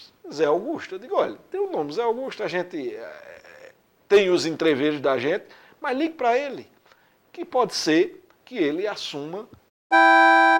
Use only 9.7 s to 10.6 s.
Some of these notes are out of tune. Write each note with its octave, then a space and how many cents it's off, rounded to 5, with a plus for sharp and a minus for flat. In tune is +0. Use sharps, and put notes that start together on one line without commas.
E4 +0 G5 -5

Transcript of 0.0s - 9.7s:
Zé Augusto. Eu digo, olha, tem o nome Zé Augusto, a gente é, tem os entreveiros da gente, mas ligue para ele, que pode ser que ele assuma